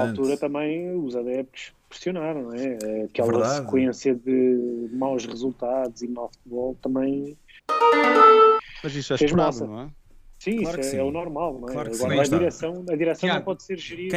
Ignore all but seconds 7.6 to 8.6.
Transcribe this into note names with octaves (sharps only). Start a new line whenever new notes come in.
D#5
A#4
D4
B3
A4